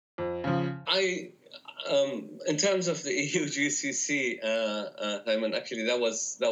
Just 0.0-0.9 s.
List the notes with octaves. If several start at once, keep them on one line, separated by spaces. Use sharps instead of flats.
F2
C#3 F3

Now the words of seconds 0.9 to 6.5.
I um, in terms of the EU GCC, uh, uh, I mean, actually, that was that